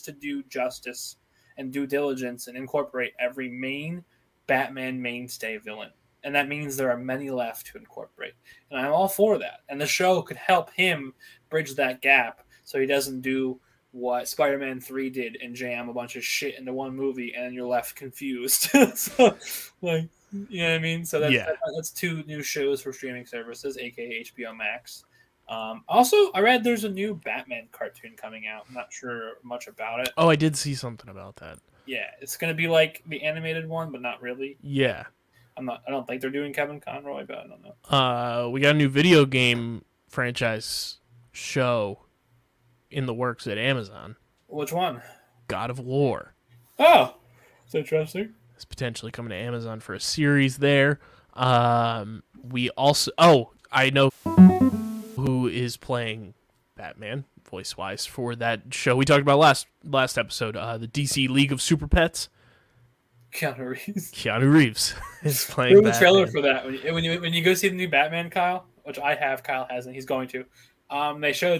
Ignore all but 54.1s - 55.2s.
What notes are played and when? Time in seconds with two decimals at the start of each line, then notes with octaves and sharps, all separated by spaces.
54.26 E4
54.37 F#3
54.49 F#4
54.61 C4
54.72 A3